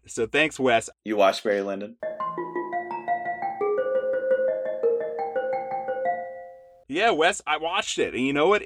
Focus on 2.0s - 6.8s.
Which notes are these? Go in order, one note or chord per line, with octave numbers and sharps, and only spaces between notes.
D#5
C6
F4
F4
F5
A#5
F5
F5
G5
G#4
C5
C5
C5
C5
D#5
D#5
A#4
D#5
G5
C5
G5
G5
C5
F5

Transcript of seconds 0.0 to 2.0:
So thanks, Wes. You watched Barry Lyndon?